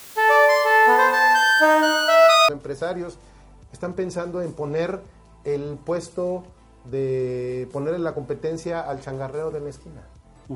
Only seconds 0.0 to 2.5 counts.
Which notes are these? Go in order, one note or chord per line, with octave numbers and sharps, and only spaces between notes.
A4
D5
C6
A4
B3
C5
A5
G6
D#4
F#6
E5
D#6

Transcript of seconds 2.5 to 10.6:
empresarios, están pensando en poner el puesto de ponerle la competencia al changarrero de la esquina.